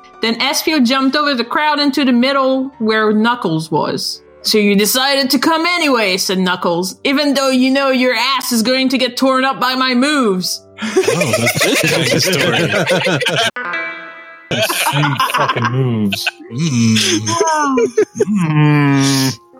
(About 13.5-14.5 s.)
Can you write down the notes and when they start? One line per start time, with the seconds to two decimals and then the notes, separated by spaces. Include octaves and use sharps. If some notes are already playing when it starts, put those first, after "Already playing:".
13.56 B3
13.65 F3
13.73 E4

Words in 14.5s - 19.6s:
Fucking moves. Mm.